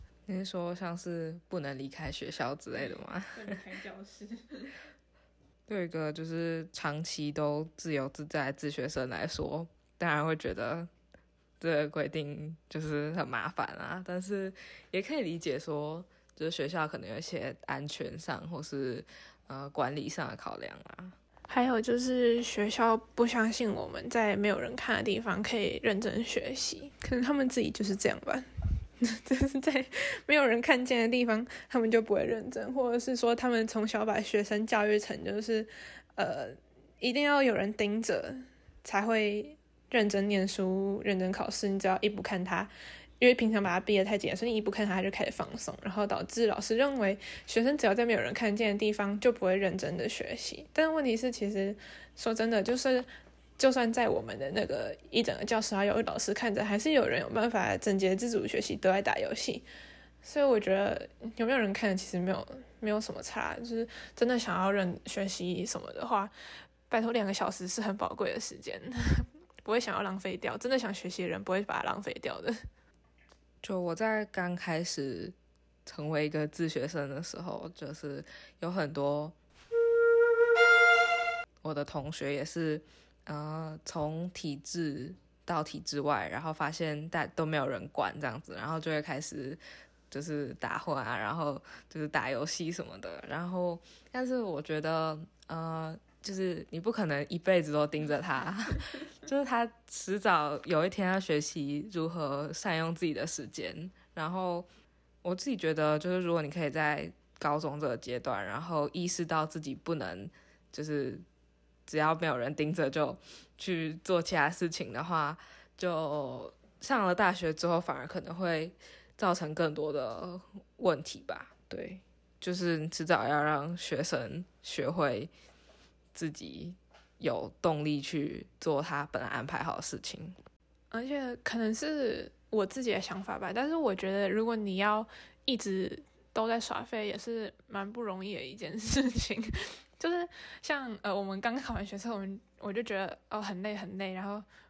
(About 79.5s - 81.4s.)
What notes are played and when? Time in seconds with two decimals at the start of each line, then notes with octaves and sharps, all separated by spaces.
79.71 A#4
80.56 F5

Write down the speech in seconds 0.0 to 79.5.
你是说像是不能离开学校之类的吗？离开教室。对一个就是长期都自由自在自学生来说，当然会觉得这个规定就是很麻烦啊。但是也可以理解说，就是学校可能有一些安全上或是。呃，管理上的考量啊，还有就是学校不相信我们在没有人看的地方可以认真学习，可能他们自己就是这样吧，就是在没有人看见的地方，他们就不会认真，或者是说他们从小把学生教育成就是呃，一定要有人盯着才会认真念书、认真考试，你只要一不看他。因为平常把他逼得太紧，所以你一不看他，他就开始放松，然后导致老师认为学生只要在没有人看见的地方就不会认真的学习。但是问题是，其实说真的，就是就算在我们的那个一整个教室还有老师看着，还是有人有办法整洁自主学习，都在打游戏。所以我觉得有没有人看，其实没有没有什么差。就是真的想要认学习什么的话，拜托两个小时是很宝贵的时间，不会想要浪费掉。真的想学习的人不会把它浪费掉的。就我在刚开始成为一个自学生的时候，就是有很多